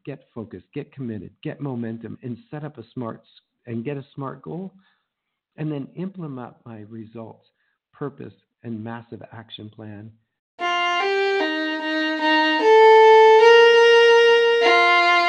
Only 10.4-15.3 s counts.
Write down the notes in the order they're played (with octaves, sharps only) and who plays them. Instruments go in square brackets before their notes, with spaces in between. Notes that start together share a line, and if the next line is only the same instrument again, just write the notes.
[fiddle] F4
G4
D#4
D#4
D#4
A4
A#4
F4